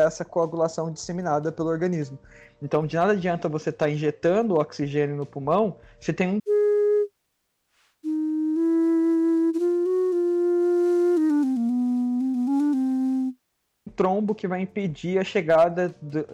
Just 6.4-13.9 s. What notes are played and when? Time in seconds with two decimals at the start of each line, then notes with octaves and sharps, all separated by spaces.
6.47 G#4
8.04 D#4
8.56 E4
9.54 E4
9.59 F4
9.86 F#4
10.12 F4
11.17 D#4
11.30 D4
11.43 C4
11.57 A#3
11.69 B3
12.21 C4
12.34 B3
12.47 C#4
12.60 D4
12.73 C4